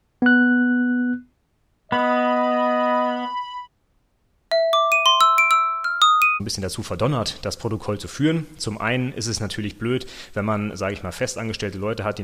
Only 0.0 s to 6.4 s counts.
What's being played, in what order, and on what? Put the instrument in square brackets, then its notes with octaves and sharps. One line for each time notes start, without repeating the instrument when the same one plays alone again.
[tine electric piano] B3 F#6
[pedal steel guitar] B3 [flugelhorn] D#5 [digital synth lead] B5
[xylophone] E5
D6
D#7
C6
E6
D7
E6
F6
D#6
D#7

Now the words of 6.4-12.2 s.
ein bisschen dazu verdonnert, das Protokoll zu führen. Zum einen ist es natürlich blöd, wenn man, sage ich mal, festangestellte Leute hat, die